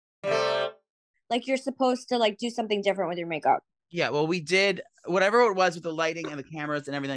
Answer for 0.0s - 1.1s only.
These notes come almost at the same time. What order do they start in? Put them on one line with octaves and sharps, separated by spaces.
G3 C3 A3